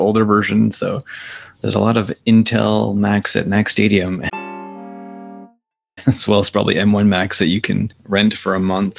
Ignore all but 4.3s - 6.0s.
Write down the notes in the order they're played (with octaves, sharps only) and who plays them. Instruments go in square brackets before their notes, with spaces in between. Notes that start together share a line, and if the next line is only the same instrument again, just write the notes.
[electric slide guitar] G3 C#4 [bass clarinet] F4 [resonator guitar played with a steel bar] A5
[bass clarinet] A#3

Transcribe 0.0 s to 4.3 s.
older version. So there's a lot of Intel Macs at Mac Stadium,